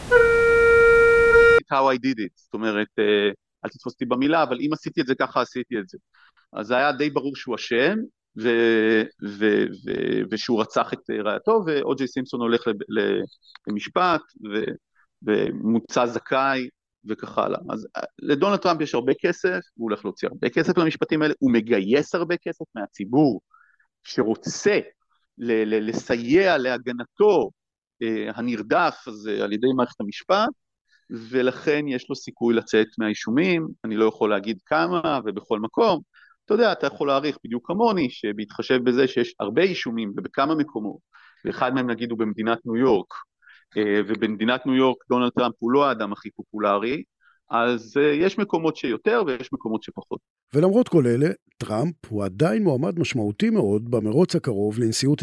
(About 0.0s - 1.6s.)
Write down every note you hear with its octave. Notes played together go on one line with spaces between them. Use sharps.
B4
A#4
A#4